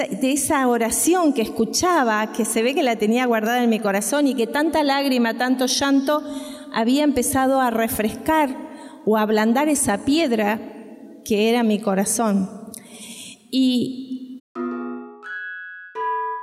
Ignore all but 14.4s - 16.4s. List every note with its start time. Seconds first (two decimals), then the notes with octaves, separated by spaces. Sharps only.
14.55 B3 F4 D#6 E6
14.71 G#4
15.23 E6 F#6 G#6
15.95 A4 B5 G#6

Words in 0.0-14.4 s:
esa, oración que escuchaba, que se ve que la tenía guardada en mi corazón y que tanta lágrima, tanto llanto había empezado a refrescar o a ablandar esa piedra que era mi corazón. Y